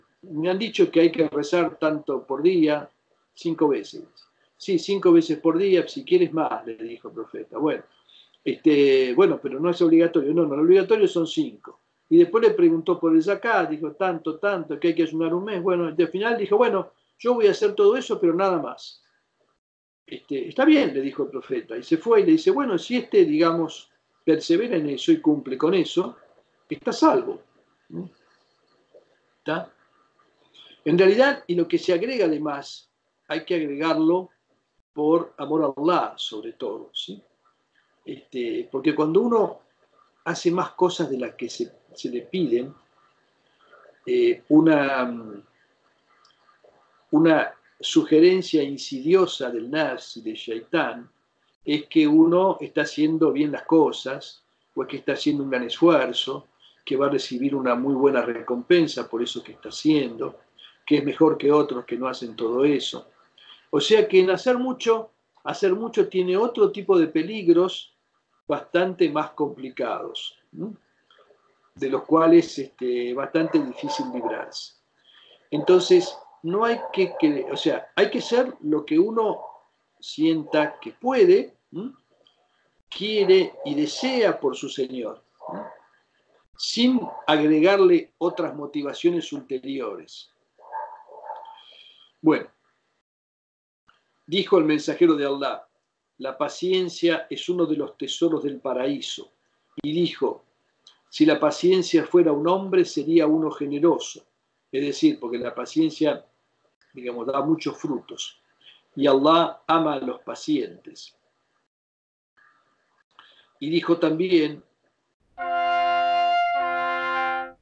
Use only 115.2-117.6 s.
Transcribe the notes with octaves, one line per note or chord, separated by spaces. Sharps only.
C4 F4 F5
C4 F4
G5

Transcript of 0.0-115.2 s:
me han dicho que hay que rezar tanto por día, cinco veces. Sí, cinco veces por día, si quieres más, le dijo el profeta. Bueno, este, bueno, pero no es obligatorio. No, no, lo obligatorio son cinco. Y después le preguntó por el zakat, dijo tanto, tanto, que hay que ayunar un mes. Bueno, al final dijo, bueno, yo voy a hacer todo eso, pero nada más. Este, está bien, le dijo el profeta. Y se fue y le dice, bueno, si este, digamos, persevera en eso y cumple con eso, está salvo. ¿Está? En realidad, y lo que se agrega además, hay que agregarlo por amor a Allah, sobre todo. ¿sí? Este, porque cuando uno hace más cosas de las que se, le piden, eh, una, una sugerencia insidiosa del Nafs y del Shaitán es que uno está haciendo bien las cosas, o es que está haciendo un gran esfuerzo, que va a recibir una muy buena recompensa por eso que está haciendo, que es mejor que otros que no hacen todo eso. O sea que en hacer mucho, hacer mucho tiene otro tipo de peligros bastante más complicados, de los cuales es este, bastante difícil librarse. Entonces, no hay que, o sea, hay que ser lo que uno sienta que puede, quiere y desea por su Señor, sin agregarle otras motivaciones ulteriores. Bueno, dijo el mensajero de Allah, la paciencia es uno de los tesoros del paraíso. Y dijo, si la paciencia fuera un hombre, sería uno generoso. Es decir, porque la paciencia, digamos, da muchos frutos. Y Allah ama a los pacientes. Y dijo también,